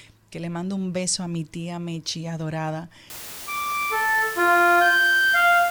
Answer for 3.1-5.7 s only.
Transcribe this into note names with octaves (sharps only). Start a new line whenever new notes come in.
D6
A4
F4
G6
F5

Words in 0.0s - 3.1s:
que le mando un beso a mi tía Mechi, adorada.